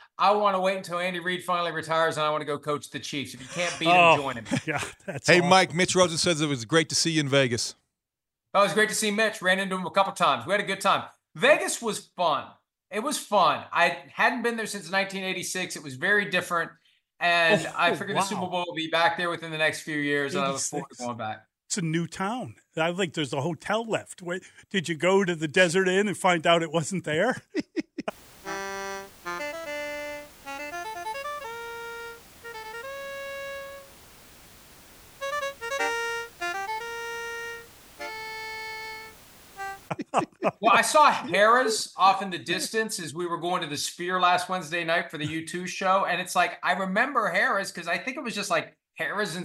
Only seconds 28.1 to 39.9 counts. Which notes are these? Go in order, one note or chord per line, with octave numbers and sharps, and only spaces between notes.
E3 G3
F3
D4
E4
D4
C#4
D4
F4
A4
F4
A4
C#5
D5
C#5
A#4
A#4
A4
A4
A#4
C#5
C#5
D5
C#5
A#4
C#5
D4 G4 A#4
F4
G4
A4
A#4
D4 F4 A4
G4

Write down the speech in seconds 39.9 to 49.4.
Well, I saw Harrah's off in the distance as we were going to the Sphere last Wednesday night for the U2 show. And it's like, I remember Harrah's because I think it was just like Harrah's and